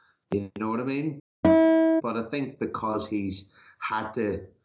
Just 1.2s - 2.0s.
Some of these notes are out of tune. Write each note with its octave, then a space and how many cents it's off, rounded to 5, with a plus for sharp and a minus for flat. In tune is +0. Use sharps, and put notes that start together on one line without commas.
E4 -30